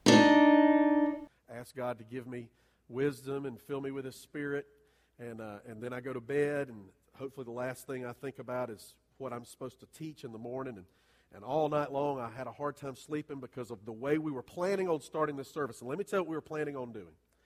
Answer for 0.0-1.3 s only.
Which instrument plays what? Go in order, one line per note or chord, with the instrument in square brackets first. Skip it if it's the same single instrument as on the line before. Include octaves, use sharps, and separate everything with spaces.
[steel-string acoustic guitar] D4 D#4